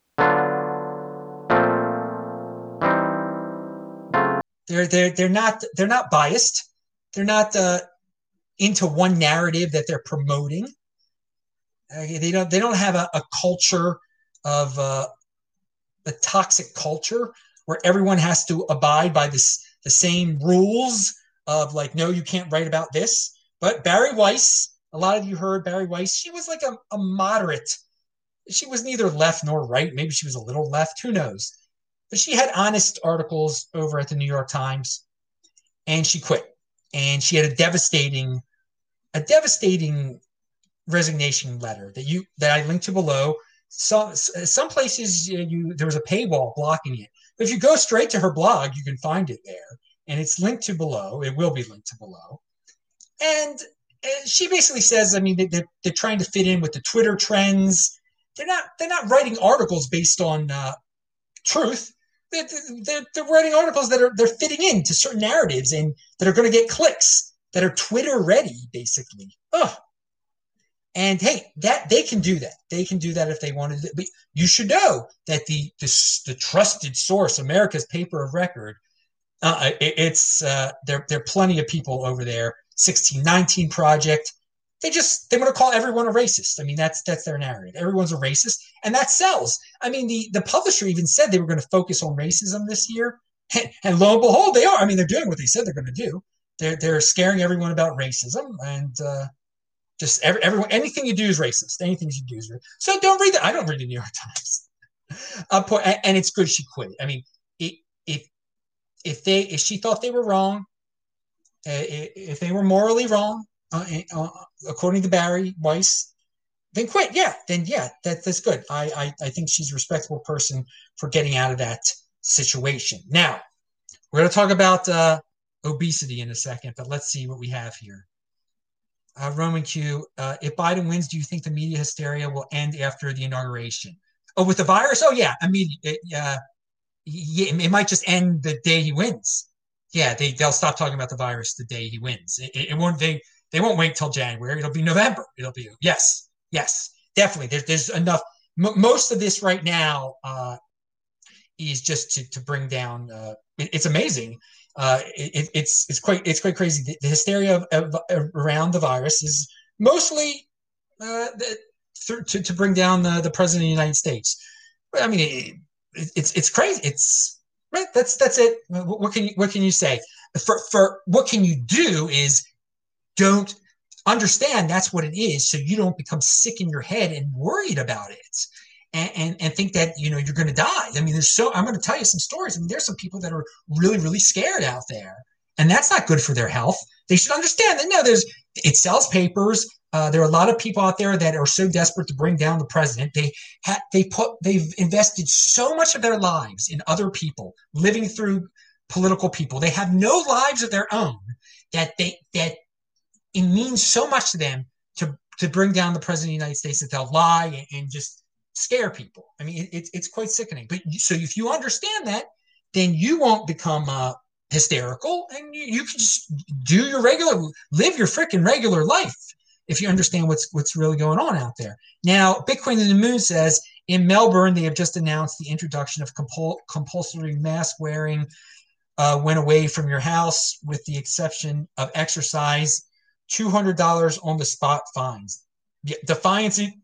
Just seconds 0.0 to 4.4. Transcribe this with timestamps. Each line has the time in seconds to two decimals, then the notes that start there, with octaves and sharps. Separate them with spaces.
0.18 D3 F#3 B3 D4 F4
1.50 A#2 F3 A3 C4
2.82 E3 G3 C4 D#4
4.14 C#3 F#3 A3 C4 F4